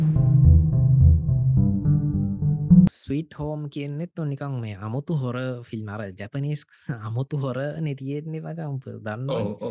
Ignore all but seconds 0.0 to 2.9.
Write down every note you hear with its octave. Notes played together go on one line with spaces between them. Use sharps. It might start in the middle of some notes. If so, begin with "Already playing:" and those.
Already playing: D#3
C3
E2
C3
E2
C3
G2
D3
G2
D3
E3 F#3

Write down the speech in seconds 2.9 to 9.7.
ස්වීට් හෝම් කියන්නෙත් ඔනිකං මේ අමුතු හොර ෆිල්ම් අර ජැපනිස් අමුතු හොර නෙතියෙන්නේ වචම්ප දන්න